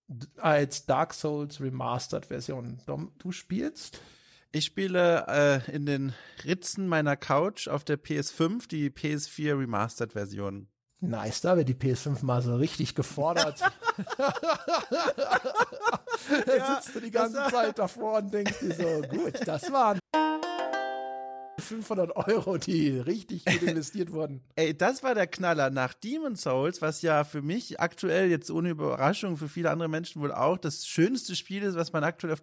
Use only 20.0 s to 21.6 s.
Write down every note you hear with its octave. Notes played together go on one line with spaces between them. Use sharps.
D#3 D#4
F4
C3
G4